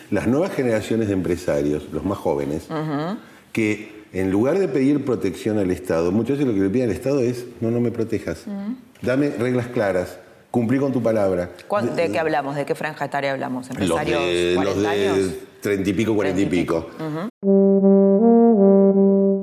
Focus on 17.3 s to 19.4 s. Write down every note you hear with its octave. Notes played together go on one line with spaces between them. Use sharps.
G3
G3
A#3
G3
G3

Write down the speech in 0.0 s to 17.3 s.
Las nuevas generaciones de empresarios, los más jóvenes, que en lugar de pedir protección al Estado, muchas veces lo que le piden al Estado es, no, no me protejas, dame reglas claras, cumplí con tu palabra. ¿De, qué hablamos? ¿De qué franja etaria hablamos? ¿Empresarios los de, treinta y pico, cuarenta y pico.